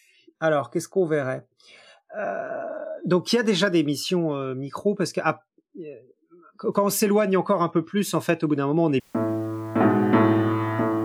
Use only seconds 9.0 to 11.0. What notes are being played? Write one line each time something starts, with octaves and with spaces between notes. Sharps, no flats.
A2
A2
G#2 B2
A2
A2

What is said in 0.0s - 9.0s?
Alors, qu'est-ce qu'on verrait? Euh... Donc, il y a déjà des missions euh, micro, parce que... Ah, quand on s'éloigne encore un peu plus, en fait, au bout d'un moment, on est